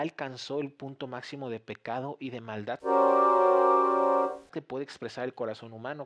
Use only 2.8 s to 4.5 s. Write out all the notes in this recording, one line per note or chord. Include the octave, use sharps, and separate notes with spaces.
C#4 F#4 G4 A#4 C5 D5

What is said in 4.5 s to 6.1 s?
que puede expresar el corazón humano,